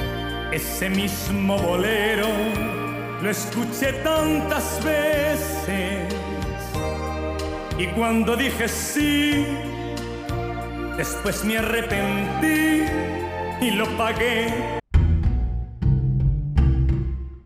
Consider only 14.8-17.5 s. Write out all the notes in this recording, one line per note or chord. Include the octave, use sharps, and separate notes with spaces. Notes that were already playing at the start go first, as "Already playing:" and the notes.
E2 A#2
A#1 B3
G1 C2
D3
C2 B2
D#4 F4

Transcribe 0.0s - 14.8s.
ese mismo bolero lo escuché tantas veces. Y cuando dije sí, después me arrepentí y lo pagué